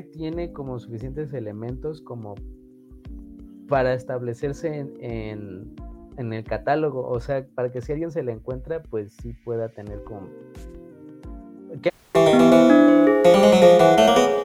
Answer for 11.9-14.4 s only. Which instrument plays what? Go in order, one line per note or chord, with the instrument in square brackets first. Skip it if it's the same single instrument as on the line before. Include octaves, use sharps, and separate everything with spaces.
[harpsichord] E3 [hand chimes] G4
[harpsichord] D#3
[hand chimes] B3
[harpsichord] E3
[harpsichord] E3 [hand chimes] C5
[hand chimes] D4
C5
G#4
[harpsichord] F3 [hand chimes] C5
[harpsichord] G3
[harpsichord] G#3 [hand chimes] C5
[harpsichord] F#3
[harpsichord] F3 [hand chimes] G#4
[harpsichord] E3 [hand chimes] F#5
[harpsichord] A3 [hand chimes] C#5
[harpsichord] A#3
[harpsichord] B3 [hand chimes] G#4